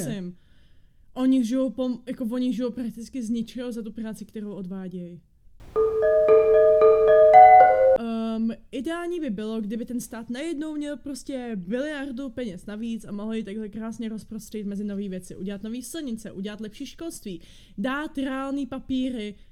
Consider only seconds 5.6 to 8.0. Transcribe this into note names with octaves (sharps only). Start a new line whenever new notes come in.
A4
D#5
A4
D#5
A4
D#5
F#5
C5